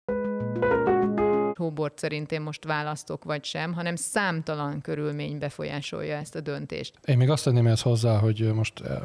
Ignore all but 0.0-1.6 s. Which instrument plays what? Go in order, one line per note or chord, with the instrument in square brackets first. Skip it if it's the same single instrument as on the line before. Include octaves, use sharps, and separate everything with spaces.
[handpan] G#3 [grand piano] B4
[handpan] G#3
A#2
F4
[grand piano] B4
[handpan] C#4 [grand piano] A#4
[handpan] G#3 [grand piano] F#4
[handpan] G#3
[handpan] F4 [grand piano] G#4
[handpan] C#4